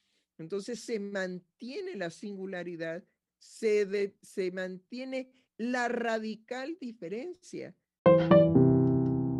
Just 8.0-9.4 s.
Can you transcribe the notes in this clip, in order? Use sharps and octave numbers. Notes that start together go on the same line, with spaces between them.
E3 C5
E3 D5
C3